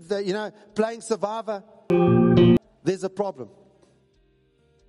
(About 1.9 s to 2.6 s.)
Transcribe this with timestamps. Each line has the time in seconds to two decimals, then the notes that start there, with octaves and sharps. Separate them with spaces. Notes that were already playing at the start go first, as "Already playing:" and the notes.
Already playing: F3 G4
2.07 A#2
2.37 A#2 F3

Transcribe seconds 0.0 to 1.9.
you know, playing survivor,